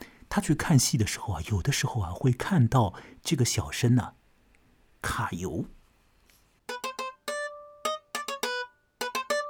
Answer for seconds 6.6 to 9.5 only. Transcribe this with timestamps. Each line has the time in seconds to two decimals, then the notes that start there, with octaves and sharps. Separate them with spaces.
6.69 B4
6.84 C5
6.99 C5
7.28 D5
7.85 D#5
8.15 D5
8.28 C#5
8.43 B4
9.01 B4
9.15 C5
9.30 D5